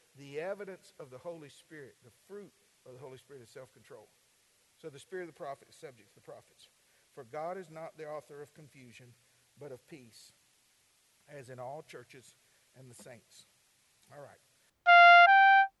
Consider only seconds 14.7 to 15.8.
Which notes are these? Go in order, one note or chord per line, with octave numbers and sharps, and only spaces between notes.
F5
G5